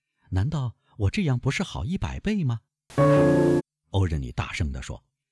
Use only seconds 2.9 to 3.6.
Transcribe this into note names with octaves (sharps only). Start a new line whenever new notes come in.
D3 C#5
F2
F3